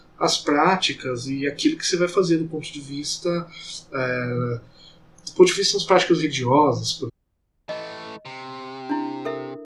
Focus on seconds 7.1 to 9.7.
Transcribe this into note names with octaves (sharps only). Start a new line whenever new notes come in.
E3 A3 D#5
C3
D4 E4
A4 A#4 E5